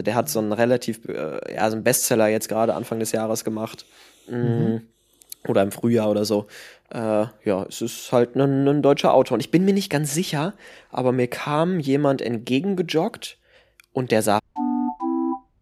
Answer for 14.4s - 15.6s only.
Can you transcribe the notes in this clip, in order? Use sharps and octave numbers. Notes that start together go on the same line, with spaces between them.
B3 D4
C4 E4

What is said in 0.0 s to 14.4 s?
der hat so einen relativ, äh, ja, so einen Bestseller jetzt gerade Anfang des Jahres gemacht. Mm, Oder im Frühjahr oder so. Äh, ja, es ist halt ein, ein deutscher Autor. Und ich bin mir nicht ganz sicher, aber mir kam jemand entgegengejoggt und der sah